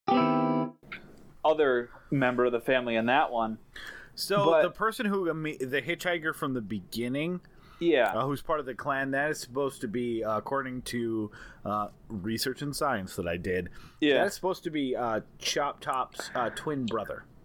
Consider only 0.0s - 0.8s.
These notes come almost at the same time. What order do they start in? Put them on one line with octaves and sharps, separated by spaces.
G4 B3 C4 E4 D#3